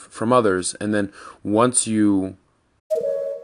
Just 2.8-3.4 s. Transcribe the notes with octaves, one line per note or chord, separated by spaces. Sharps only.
D#5
A#4
C#5